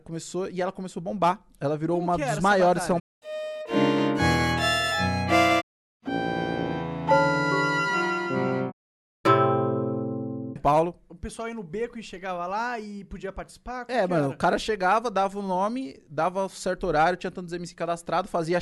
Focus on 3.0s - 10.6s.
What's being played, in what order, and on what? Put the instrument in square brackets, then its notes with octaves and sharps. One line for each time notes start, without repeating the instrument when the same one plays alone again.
[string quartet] D#5
C#3 G#3 D4 D#4 F4 A#4
E2 B2 E3 G#5 C#6 F#6
E5 F5 A6
F#2 B2 G#5
E4 C5 D5 E5 F5
[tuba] A#1 [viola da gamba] E2 C#3 E3 [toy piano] C#4 [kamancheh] G5
[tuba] D3 [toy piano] C#5 A5 [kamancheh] B5 F6
[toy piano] G4
[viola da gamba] F#3 D#4 F4
[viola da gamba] G#2 F#3 G3 [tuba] C3
[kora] A2 C3 C4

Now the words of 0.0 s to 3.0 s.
Começou, e ela começou a bombar. Ela virou Como uma que era dos essa maiores de São?